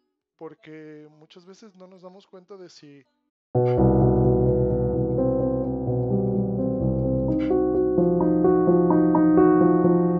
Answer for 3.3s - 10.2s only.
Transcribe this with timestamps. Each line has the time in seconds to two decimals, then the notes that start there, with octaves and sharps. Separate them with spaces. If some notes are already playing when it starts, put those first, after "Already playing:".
3.55 B2
3.78 C2
4.01 B2
4.24 B2
4.47 B2
4.71 B2
4.94 C2
5.18 C4
5.40 C4
5.64 C4
5.87 B2
6.10 G3
6.35 G3
6.58 C4
6.80 C2
7.04 C4
7.28 D#4
7.50 F#4
7.75 F#4
7.98 F3
8.20 D#4
8.44 F#4
8.67 F3
8.90 D#4
9.15 D#4
9.37 F#4
9.61 F3
9.84 F3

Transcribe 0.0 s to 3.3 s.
Porque muchas veces no nos damos cuenta de si,